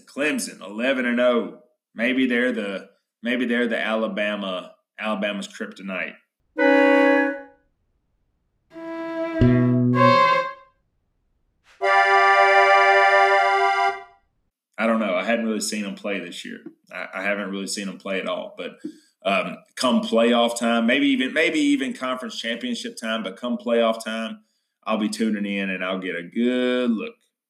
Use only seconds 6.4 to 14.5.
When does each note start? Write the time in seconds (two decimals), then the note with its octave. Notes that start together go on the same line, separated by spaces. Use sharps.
6.58 C#4 D#4 B4 C#5
8.75 E4
9.41 B2
9.96 C5 C#5
11.83 G4 D5 F5 B5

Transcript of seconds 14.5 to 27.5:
I don't know. I hadn't really seen them play this year. I, I haven't really seen them play at all. But um, come playoff time, maybe even maybe even conference championship time, but come playoff time, I'll be tuning in and I'll get a good look